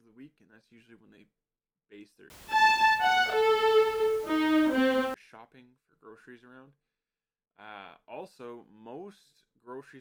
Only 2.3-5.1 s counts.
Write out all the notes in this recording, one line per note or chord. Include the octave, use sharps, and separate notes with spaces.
A5
F#5
A4
D#4
C4